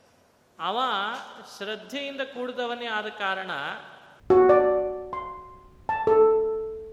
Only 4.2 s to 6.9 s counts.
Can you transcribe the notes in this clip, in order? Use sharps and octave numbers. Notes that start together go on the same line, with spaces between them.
F#4
D5
C6
A5
A4